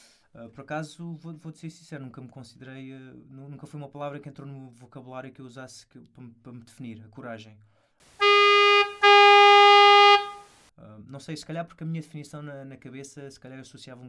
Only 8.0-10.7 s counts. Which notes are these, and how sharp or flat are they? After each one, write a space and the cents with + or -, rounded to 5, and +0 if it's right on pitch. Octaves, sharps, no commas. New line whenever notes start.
G#4 -30
G#4 -35